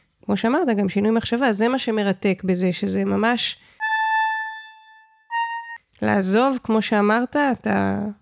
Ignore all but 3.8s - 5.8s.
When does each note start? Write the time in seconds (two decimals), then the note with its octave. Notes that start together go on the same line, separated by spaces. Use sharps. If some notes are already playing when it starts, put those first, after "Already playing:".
3.81 A5
5.32 A#5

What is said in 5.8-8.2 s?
לעזוב, כמו שאמרת, אתה...